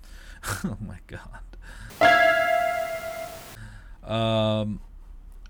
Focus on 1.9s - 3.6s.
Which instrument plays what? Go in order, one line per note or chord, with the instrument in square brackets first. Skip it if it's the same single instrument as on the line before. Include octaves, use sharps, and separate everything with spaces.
[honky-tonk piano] E5 F5 G#6